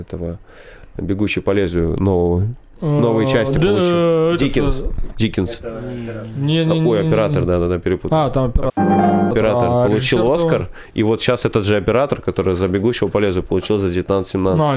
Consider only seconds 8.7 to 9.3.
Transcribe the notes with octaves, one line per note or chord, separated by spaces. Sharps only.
G2 F3 G#3 G5
G5
F5